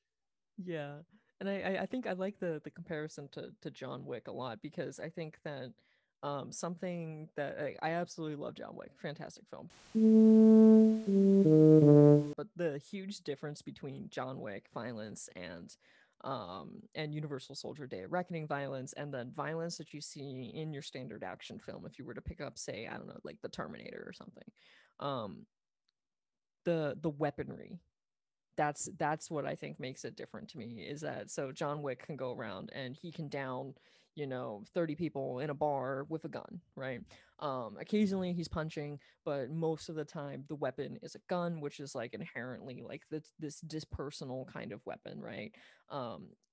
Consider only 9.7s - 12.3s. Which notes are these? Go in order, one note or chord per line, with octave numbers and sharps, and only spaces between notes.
A3
G3
D#3
D3